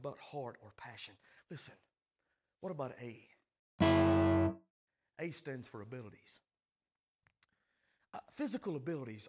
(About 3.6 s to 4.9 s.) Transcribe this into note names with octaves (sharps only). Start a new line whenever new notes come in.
F#2 E4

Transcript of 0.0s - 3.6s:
about heart or passion. Listen, what about A?